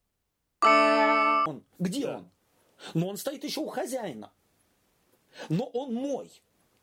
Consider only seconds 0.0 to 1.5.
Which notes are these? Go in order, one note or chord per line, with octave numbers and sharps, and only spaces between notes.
A3 D4 D6 E6 C#7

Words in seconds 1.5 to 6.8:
он? Где да. он? Но он стоит еще у хозяина. Но он мой.